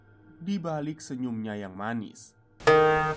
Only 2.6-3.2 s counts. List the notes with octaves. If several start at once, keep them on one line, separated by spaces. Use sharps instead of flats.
D#3